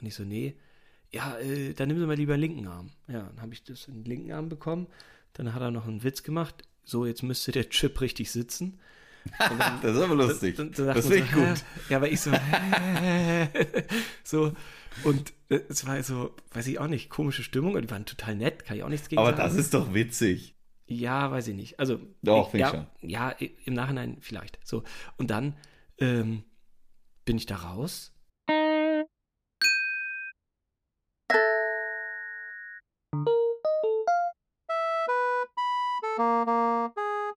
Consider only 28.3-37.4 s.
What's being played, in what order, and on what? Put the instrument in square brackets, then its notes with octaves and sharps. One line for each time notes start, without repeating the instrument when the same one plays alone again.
[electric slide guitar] D#4
[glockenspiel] G6 D#7
[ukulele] A4 E5 [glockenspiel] F#6 G#6 A#6
[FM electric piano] D3
A#4
D#5
A4
F5
[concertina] E5
B4
B5
A4
A#3
A#3
G#4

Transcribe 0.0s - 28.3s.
Und ich so, nee. Ja, äh, dann nehmen Sie mal lieber den linken Arm. Ja, dann habe ich das in den linken Arm bekommen. Dann hat er noch einen Witz gemacht. So, jetzt müsste der Chip richtig sitzen. Dann, das ist aber lustig. Dann, dann das finde ich so, gut. Ja, aber ich so, so, und äh, es war so, weiß ich auch nicht, komische Stimmung und die waren total nett, kann ich auch nichts gegen Aber sagen. das ist doch witzig. Ja, weiß ich nicht. Also, doch, ich, ja, schon. ja, im Nachhinein vielleicht. So. Und dann ähm, bin ich da raus,